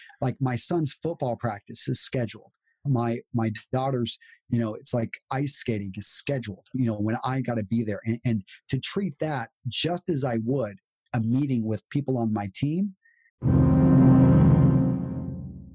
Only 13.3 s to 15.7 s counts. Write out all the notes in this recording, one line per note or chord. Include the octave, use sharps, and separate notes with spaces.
F1 C#2 D#3 F3 F#3 C4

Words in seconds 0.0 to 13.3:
Like my son's football practice is scheduled. My my daughter's, you know, it's like ice skating is scheduled. You know, when I got to be there, and, and to treat that just as I would a meeting with people on my team,